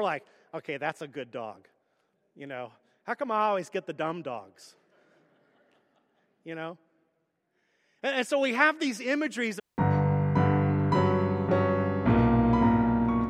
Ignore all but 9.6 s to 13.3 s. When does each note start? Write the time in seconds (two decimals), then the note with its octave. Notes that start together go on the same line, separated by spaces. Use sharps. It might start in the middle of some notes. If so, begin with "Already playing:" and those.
9.78 G1 G2 D3 A#5
10.35 G1 G2 D3 B5
10.92 G2 F#3 C#4 B5
11.48 G2 F#3 C#4
12.06 B1 A#2 A#3
12.53 B5
12.62 B1 A#2 A#3 A#5
13.08 C#6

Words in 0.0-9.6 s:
like, okay, that's a good dog. You know, how come I always get the dumb dogs? You know? And so we have these imageries